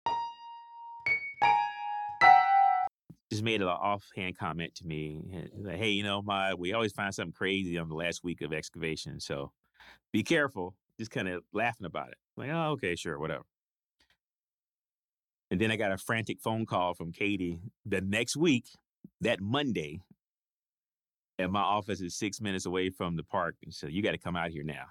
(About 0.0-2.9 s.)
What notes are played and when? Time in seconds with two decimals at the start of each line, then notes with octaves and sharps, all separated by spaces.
0.06 A#5
1.06 C#7
1.42 G#5 A#5 D7
2.21 F#5 G5 A#5 E6 B6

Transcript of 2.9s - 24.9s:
just made an offhand comment to me. Like, hey, you know, my we always find something crazy on the last week of excavation, so be careful. Just kind of laughing about it. Like, oh, okay, sure, whatever. And then I got a frantic phone call from Katie the next week, that Monday. And my office is six minutes away from the park. So you got to come out here now.